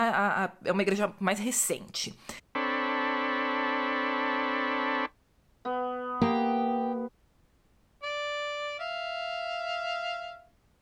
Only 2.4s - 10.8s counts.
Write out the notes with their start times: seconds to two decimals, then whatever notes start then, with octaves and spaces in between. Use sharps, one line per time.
2.55 C4 D4 A4 C#5 B5
5.65 B3
6.22 A#3 G4
8.04 D5
8.79 E5 F5